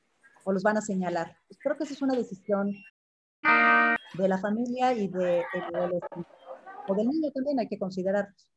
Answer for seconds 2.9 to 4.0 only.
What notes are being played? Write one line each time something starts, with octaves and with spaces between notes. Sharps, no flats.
A#3 D4 D#4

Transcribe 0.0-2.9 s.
o los van a señalar. Pues creo que esa es una decisión